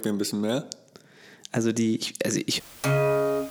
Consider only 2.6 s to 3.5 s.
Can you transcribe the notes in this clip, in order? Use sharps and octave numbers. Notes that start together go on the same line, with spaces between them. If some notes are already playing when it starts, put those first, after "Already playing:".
C#3 D#5